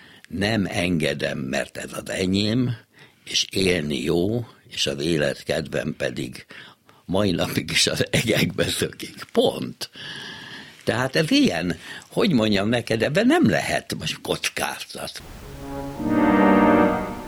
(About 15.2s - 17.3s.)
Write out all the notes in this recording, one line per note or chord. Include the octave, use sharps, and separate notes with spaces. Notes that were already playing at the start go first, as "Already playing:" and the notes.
C#3
G2 B2 F#3 A#3 D4 D#4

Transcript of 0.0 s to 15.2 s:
Nem engedem, mert ez az enyém, és élni jó, és az életkedvem pedig mai napig is az egekbe szökik. Pont. Tehát ez ilyen, hogy mondjam neked, ebben nem lehet most kockáztat.